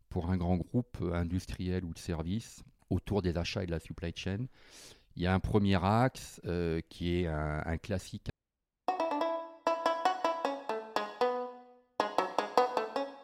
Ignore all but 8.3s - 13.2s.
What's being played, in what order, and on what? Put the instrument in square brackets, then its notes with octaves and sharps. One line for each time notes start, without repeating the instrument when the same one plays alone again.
[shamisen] F#4
E4
D4
E4
E4
E4
F#4
E4
C#4
A3
G#3
B3
G#3
F#3
G#3
B3
A3
C#4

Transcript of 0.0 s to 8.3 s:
pour un grand groupe euh, industriel ou de service autour des achats et de la supply chain. Il y a un premier axe euh, qui est un, classique,